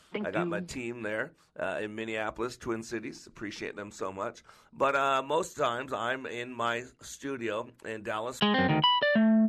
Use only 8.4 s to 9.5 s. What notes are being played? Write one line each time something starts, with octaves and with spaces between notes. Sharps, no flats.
G#3
F#2 C4
D2 D#3
B5
D5
A3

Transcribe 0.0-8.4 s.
Thank I got you. my team there uh, in Minneapolis, Twin Cities. Appreciate them so much. But uh, most times I'm in my studio in Dallas,